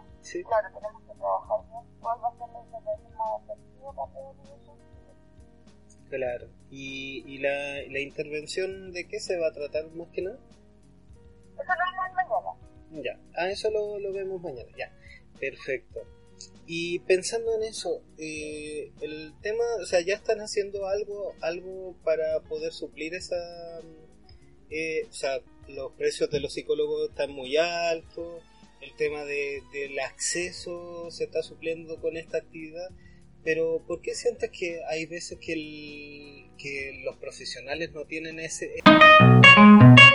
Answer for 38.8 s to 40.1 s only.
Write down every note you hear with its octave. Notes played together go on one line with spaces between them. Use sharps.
D#4
D#5
B1
C#5
G#3
B2
C#5